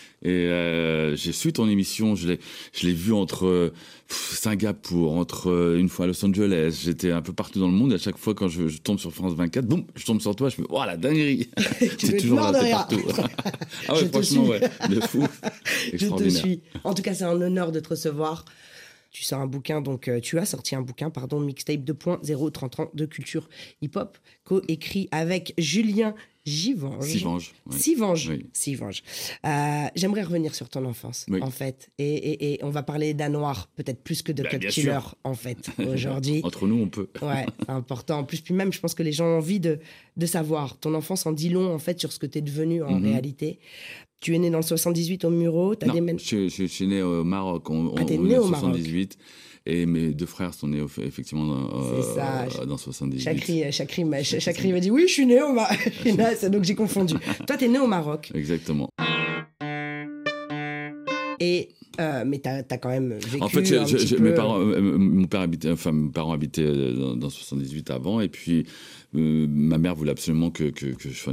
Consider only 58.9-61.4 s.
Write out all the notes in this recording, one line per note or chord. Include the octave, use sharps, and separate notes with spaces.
E2 D#3 A#3
D3
D5
D3
D4 C5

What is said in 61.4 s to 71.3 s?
Et euh, mais t'as as quand même vécu En fait, je- un je- petit je- peu- mes parents, euh, euh, mon père habitait, enfin, mes parents habitaient dans, dans 78 avant, et puis euh, ma mère voulait absolument que, que, que je sois